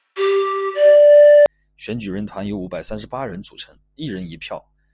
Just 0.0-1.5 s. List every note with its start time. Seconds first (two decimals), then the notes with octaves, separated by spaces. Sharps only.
0.17 G4
0.75 D5